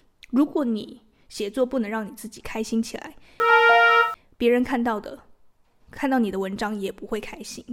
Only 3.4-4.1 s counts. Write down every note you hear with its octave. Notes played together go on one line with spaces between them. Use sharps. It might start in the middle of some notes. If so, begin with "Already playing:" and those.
Already playing: A#4 E6
A5
F5
E6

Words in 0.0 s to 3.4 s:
如果你写作不能让你自己开心起来，